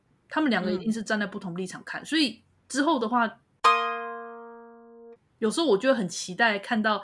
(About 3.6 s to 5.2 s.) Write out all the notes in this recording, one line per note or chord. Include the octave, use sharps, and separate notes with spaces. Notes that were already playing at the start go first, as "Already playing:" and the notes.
A#3 C6 D#6